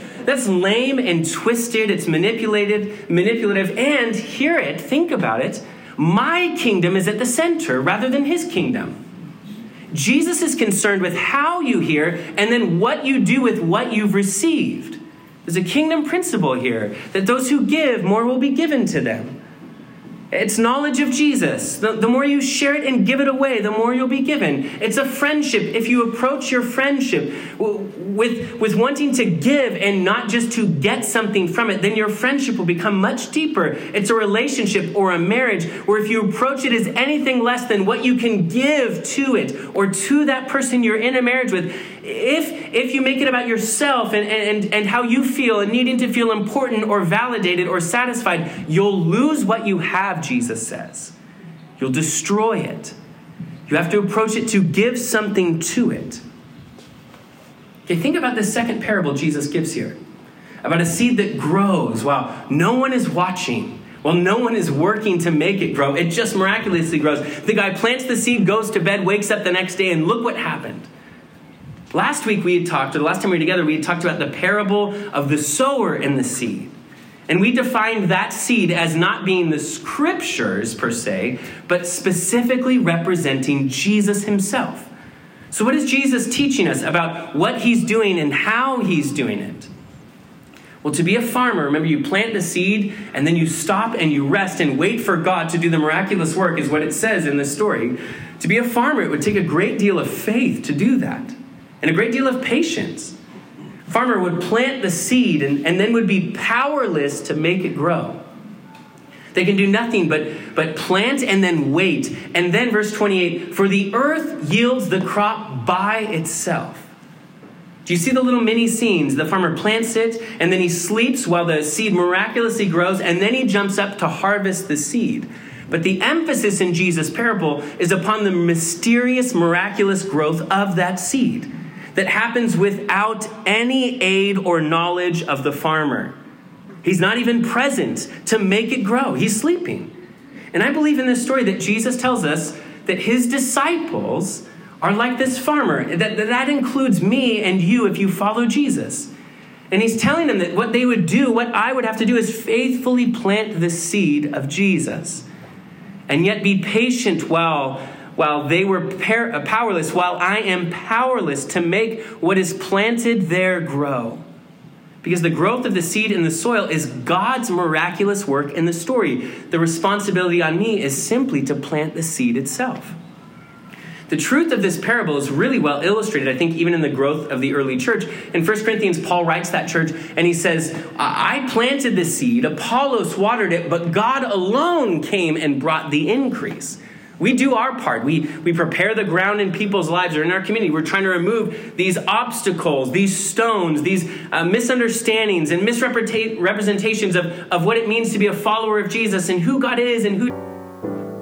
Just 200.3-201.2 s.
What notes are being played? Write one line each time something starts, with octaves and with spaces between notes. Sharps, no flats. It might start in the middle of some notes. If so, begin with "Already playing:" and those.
Already playing: G2 F#3 C#4 G4 B4
A2 E3 G3 B3 D4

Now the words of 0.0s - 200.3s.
That's lame and twisted. It's manipulated, manipulative. And hear it, think about it. My kingdom is at the center rather than his kingdom. Jesus is concerned with how you hear and then what you do with what you've received. There's a kingdom principle here that those who give, more will be given to them. It's knowledge of Jesus. The, the, more you share it and give it away, the more you'll be given. It's a friendship. If you approach your friendship with, with wanting to give and not just to get something from it, then your friendship will become much deeper. It's a relationship or a marriage where if you approach it as anything less than what you can give to it or to that person you're in a marriage with, if, if you make it about yourself and, and, and how you feel and needing to feel important or validated or satisfied, you'll lose what you have, Jesus says. You'll destroy it. You have to approach it to give something to it. Okay, think about the second parable Jesus gives here about a seed that grows while no one is watching. While no one is working to make it grow, it just miraculously grows. The guy plants the seed, goes to bed, wakes up the next day, and look what happened. Last week we had talked, or the last time we were together, we had talked about the parable of the sower and the seed. And we defined that seed as not being the scriptures per se, but specifically representing Jesus himself. So, what is Jesus teaching us about what he's doing and how he's doing it? Well, to be a farmer, remember you plant the seed and then you stop and you rest and wait for God to do the miraculous work, is what it says in this story. To be a farmer, it would take a great deal of faith to do that and a great deal of patience. Farmer would plant the seed and, and then would be powerless to make it grow. They can do nothing but, but plant and then wait. And then, verse 28 for the earth yields the crop by itself. Do you see the little mini scenes? The farmer plants it, and then he sleeps while the seed miraculously grows, and then he jumps up to harvest the seed. But the emphasis in Jesus' parable is upon the mysterious, miraculous growth of that seed that happens without any aid or knowledge of the farmer. He's not even present to make it grow, he's sleeping. And I believe in this story that Jesus tells us that his disciples are like this farmer. That, that includes me and you if you follow Jesus. And he's telling them that what they would do, what I would have to do, is faithfully plant the seed of Jesus. And yet be patient while, while they were par- uh, powerless, while I am powerless to make what is planted there grow. Because the growth of the seed in the soil is God's miraculous work in the story. The responsibility on me is simply to plant the seed itself. The truth of this parable is really well illustrated, I think, even in the growth of the early church. In 1 Corinthians, Paul writes that church and he says, I planted the seed, Apollos watered it, but God alone came and brought the increase. We do our part. We, we prepare the ground in people's lives or in our community. We're trying to remove these obstacles, these stones, these uh, misunderstandings and misrepresentations of, of what it means to be a follower of Jesus and who God is and who